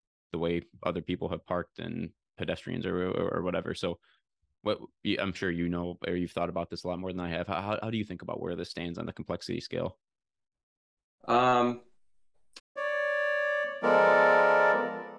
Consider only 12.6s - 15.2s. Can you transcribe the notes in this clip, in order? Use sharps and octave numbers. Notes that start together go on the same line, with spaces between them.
C#5 D5
F3 G#3 B3 A4 A#4 D5